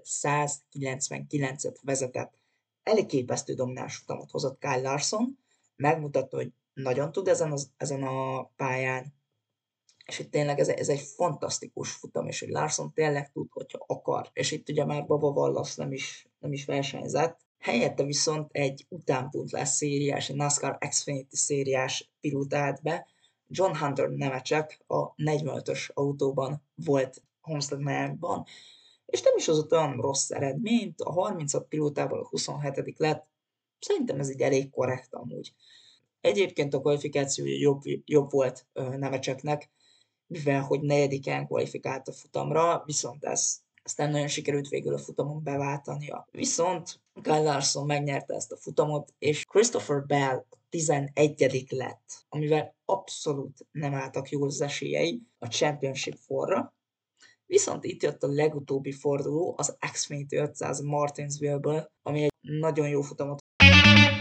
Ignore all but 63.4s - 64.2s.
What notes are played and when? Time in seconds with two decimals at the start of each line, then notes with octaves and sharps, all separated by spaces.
63.61 F#2 C#4
63.73 D4
63.85 G#2 D4
63.97 D4